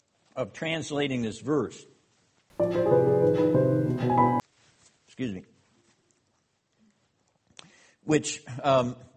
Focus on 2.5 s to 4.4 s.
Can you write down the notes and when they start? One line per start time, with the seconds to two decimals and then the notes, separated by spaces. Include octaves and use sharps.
2.60 F3 D5
2.74 F3 C5
2.86 G#4
2.91 C3 B4
3.07 F3 G#4
3.22 D#3 B4
3.38 D#3 B4
3.54 C3 C5
3.70 D#3
3.86 B2
4.02 B2
4.10 G#5
4.18 B2 B5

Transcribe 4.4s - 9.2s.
Excuse me. Which, um,